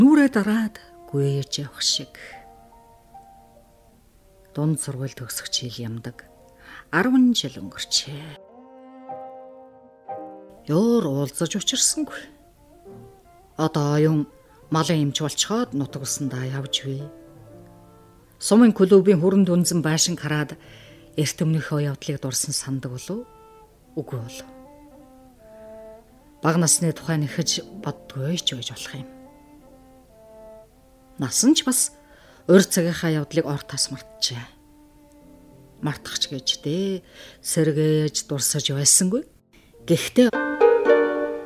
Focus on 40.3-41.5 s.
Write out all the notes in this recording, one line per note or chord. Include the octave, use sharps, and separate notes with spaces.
D4 C5
G#4 A#4 B4 G#5
D4 F#4 A#4 D5